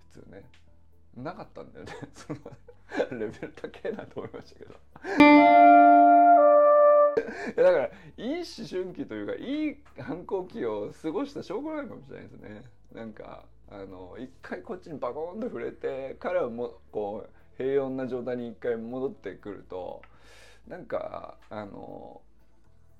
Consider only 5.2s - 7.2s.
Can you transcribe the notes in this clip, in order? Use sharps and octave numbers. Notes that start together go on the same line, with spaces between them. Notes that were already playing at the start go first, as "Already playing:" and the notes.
Already playing: D4
F5
D5